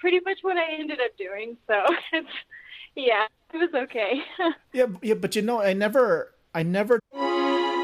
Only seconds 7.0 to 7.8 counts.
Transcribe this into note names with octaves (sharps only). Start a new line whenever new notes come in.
C#4 F4 G#4 B5
B5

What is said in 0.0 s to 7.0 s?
pretty much what I ended up doing. So it's yeah, it was okay. Yeah, yeah, but you know, I never, I never